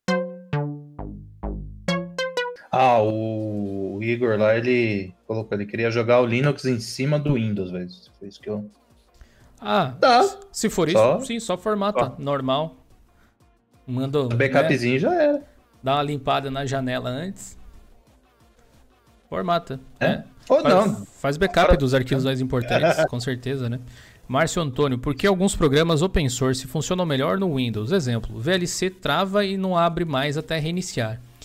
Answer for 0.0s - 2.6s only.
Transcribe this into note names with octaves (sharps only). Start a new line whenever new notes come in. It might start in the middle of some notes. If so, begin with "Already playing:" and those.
F#3 C5
D3
G#1
G#1
F3 C#5
C5
B4